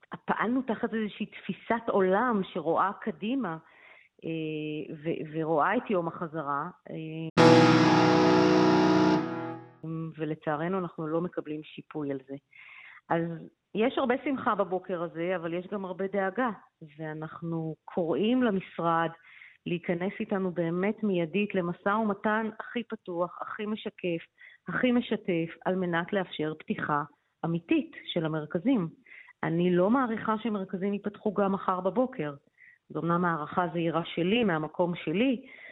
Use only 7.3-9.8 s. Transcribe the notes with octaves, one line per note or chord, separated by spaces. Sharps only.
B2 D#3 E3 F#3